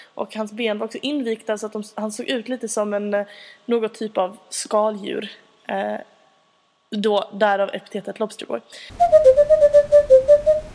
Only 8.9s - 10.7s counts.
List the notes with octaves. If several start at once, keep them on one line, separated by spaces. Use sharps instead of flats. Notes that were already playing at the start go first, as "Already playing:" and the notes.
F5
D#5
C5
D5
D#5
D5
D5
D5
C5
D5
D#5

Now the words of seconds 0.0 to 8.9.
Och hans ben var också invikta så att de, han såg ut lite som en eh, något typ av skaldjur. Eh, då, därav epitetet Lobsterboy.